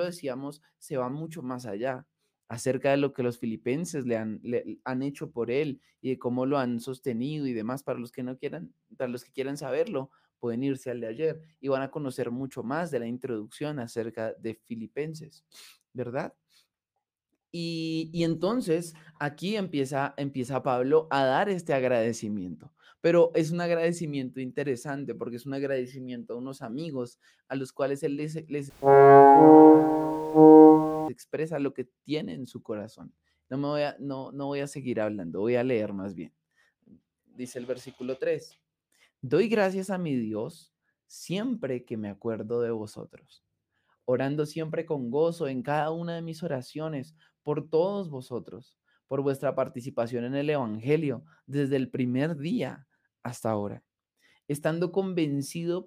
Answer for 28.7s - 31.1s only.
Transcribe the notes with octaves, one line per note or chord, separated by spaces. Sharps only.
C#3
D#3
D#3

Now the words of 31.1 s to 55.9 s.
expresa lo que tiene en su corazón. No, me voy a, no, no voy a seguir hablando, voy a leer más bien. Dice el versículo 3, doy gracias a mi Dios siempre que me acuerdo de vosotros, orando siempre con gozo en cada una de mis oraciones por todos vosotros por vuestra participación en el Evangelio desde el primer día hasta ahora, estando convencido